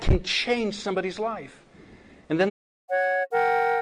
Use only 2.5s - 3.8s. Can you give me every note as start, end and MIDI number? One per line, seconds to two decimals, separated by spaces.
2.89 3.22 73
2.89 3.22 78
3.31 3.79 70
3.31 3.79 78
3.31 3.79 79